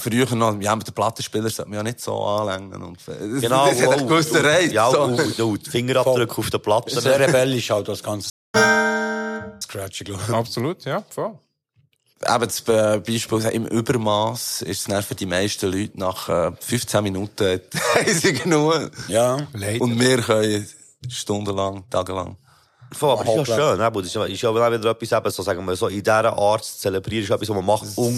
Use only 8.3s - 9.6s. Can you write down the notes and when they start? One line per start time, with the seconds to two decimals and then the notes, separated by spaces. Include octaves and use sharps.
8.55 A3 D#4 F5 G5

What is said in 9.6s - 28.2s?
Scratch, glaube ich. Absolut, ja, voll. Eben, das Be- Beispiel im Übermaß ist es dann für die meisten Leute nach äh, 15 Minuten haben sie genug. Ja. Und wir können stundenlang, tagelang. Voll, aber das ist ja schön, eben. Das ist ja, ja auch wieder etwas, eben, so, sagen wir, so, in dieser Art zu zelebrieren, ist etwas, was man macht, unter,